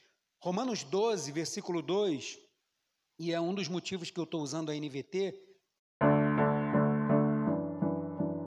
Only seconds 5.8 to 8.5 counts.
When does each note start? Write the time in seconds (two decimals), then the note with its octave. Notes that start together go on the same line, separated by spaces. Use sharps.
6.01 D2 D3 A3 D4
6.37 D2 D3 A3 D4
6.73 D2 D3 A3 D4
7.09 D2 D3 A3 D4
7.46 F#2 E3 D4
7.82 F#2 E3 D4
8.18 F#2 E3 D4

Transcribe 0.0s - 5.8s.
Romanos 12, versículo 2, e é um dos motivos que eu estou usando a NVT,